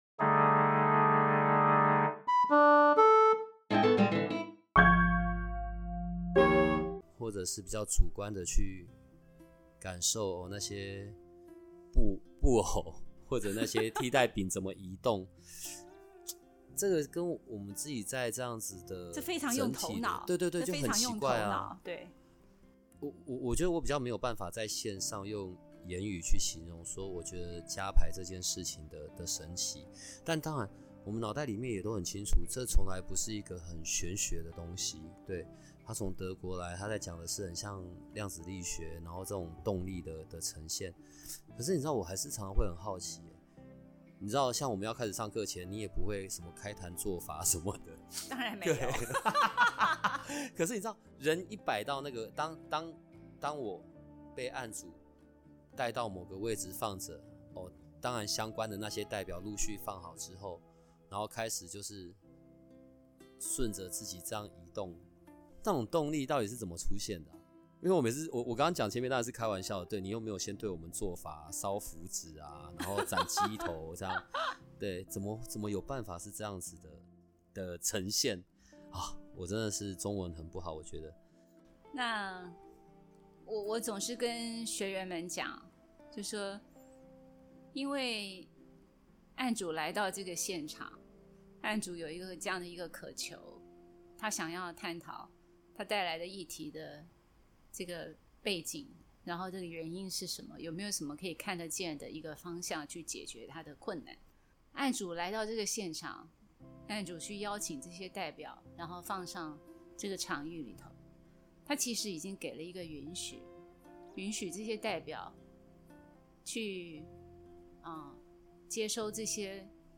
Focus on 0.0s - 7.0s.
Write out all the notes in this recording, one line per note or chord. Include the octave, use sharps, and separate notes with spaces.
D3 G3 A3 D#4 G#4 A4
B5
D4
A4
G#3 D4 E4 D#5 G5
B3 A4 C#5
A#2 C#3 G3 G#3
D3 E3
E4
G#1 F3 F5 C#6 G6 G#6
D#2 G4 C#5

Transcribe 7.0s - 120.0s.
或者是比较主观的去感受那些布布偶或者那些替代品怎么移动，这个跟我们自己在这样子的，这非常用头脑，对对对，就很奇怪啊。对，我我我觉得我比较没有办法在线上用言语去形容说，我觉得加牌这件事情的的神奇，但当然。我们脑袋里面也都很清楚，这从来不是一个很玄学的东西。对他从德国来，他在讲的是很像量子力学，然后这种动力的的呈现。可是你知道，我还是常常会很好奇，你知道，像我们要开始上课前，你也不会什么开坛做法什么的。当然没有。可是你知道，人一摆到那个当当当我被案主带到某个位置放着哦，当然相关的那些代表陆续放好之后，然后开始就是顺着自己这样移动，那种动力到底是怎么出现的？因为我每次我我刚刚讲前面当然是开玩笑的，对你又没有先对我们做法烧符纸啊，然后斩鸡头这样，对，怎么怎么有办法是这样子的的呈现啊？我真的是中文很不好，我觉得。那我我总是跟学员们讲，就说，因为案主来到这个现场，案主有一个这样的一个渴求，他想要探讨他带来的议题的。这个背景，然后这个原因是什么？有没有什么可以看得见的一个方向去解决他的困难？案主来到这个现场，案主去邀请这些代表，然后放上这个场域里头，他其实已经给了一个允许，允许这些代表去啊接收这些